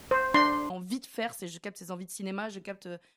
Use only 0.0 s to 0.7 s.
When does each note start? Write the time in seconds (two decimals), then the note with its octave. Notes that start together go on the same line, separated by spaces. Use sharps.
0.11 C5
0.34 D4 C6